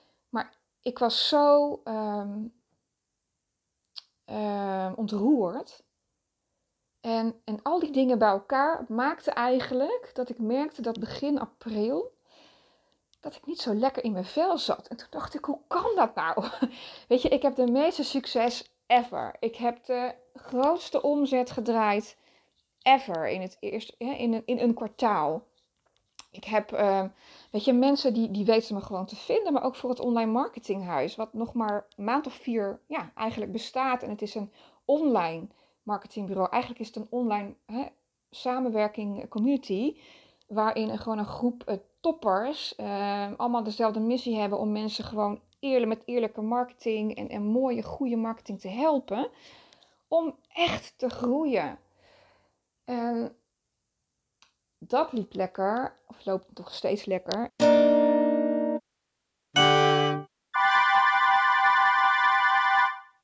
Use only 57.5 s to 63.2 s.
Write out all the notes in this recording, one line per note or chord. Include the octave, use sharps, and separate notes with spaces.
A#3 D4 D#4
D3 G4 F#5
G5 B5 C6 D6 F#6 A6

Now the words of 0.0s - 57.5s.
Maar ik was zo um, uh, ontroerd. En, en al die dingen bij elkaar maakten eigenlijk dat ik merkte dat begin april dat ik niet zo lekker in mijn vel zat. En toen dacht ik, hoe kan dat nou? Weet je, ik heb de meeste succes ever. Ik heb de grootste omzet gedraaid ever in, het eerste, in, een, in een kwartaal. Ik heb, uh, weet je, mensen die, die weten me gewoon te vinden, maar ook voor het online marketinghuis, wat nog maar een maand of vier ja, eigenlijk bestaat. En het is een online marketingbureau. Eigenlijk is het een online hè, samenwerking community, waarin gewoon een groep uh, toppers uh, allemaal dezelfde missie hebben om mensen gewoon eerlijk met eerlijke marketing en, en mooie, goede marketing te helpen. Om echt te groeien. En dat liep lekker, of loopt nog steeds lekker.